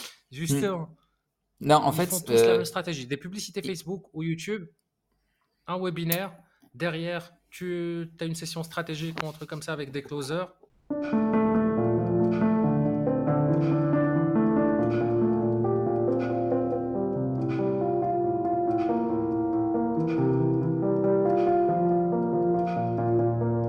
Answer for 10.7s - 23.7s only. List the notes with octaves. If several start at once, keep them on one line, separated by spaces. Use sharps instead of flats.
D4
A3
A3
A3
A#2
F3
A3
A3
D3
D3
C4
D3
E3
D4
D4
E3
A3
D4
A#2
A#2
A3
A#2
G4
A#2
C4
F4
C4
C4
G3
C3
A2
G3
F4
F4
A2
F4
A2
A#3
A2
A2
A2
A#3
E3
C3
E3
E3
G3
G3
F4
F4
F3
F4
A#3
F3
F4
A#2
A#2
A#2
A#3